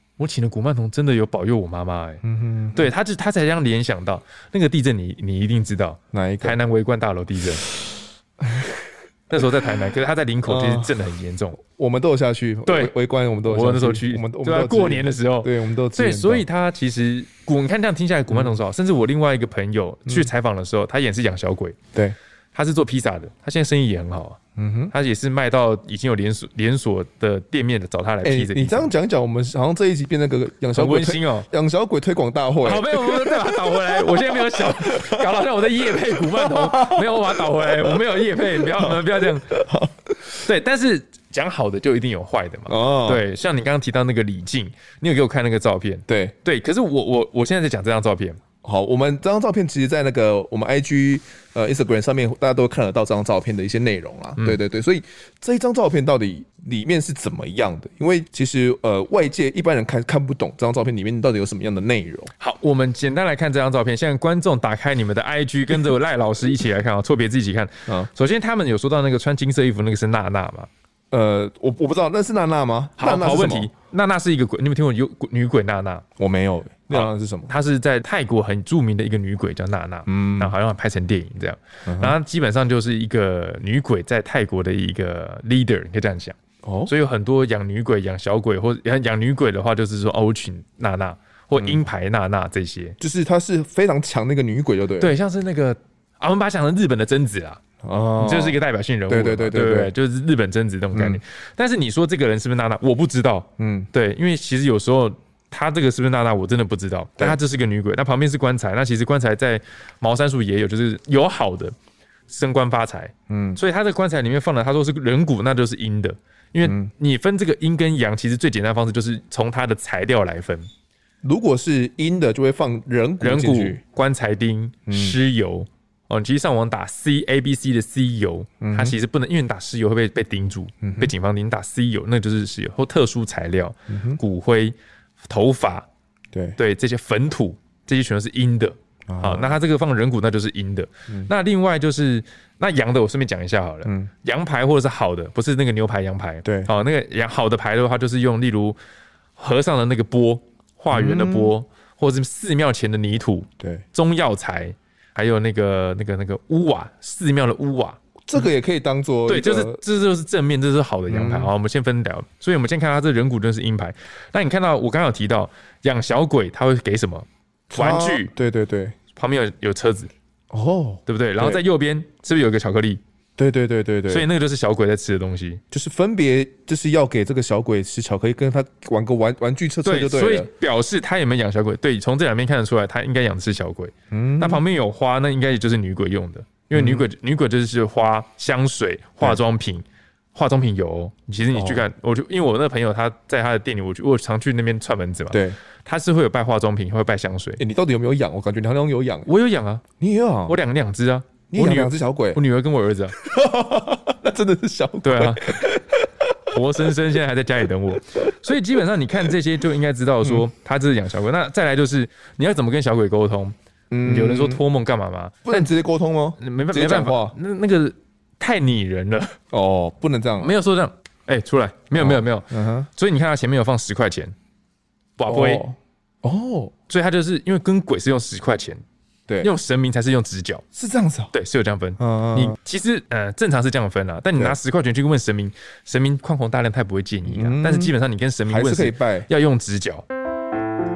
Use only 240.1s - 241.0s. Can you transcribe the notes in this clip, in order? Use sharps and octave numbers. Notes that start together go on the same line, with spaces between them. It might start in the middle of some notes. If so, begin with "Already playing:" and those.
Already playing: C4
E4
A2
F3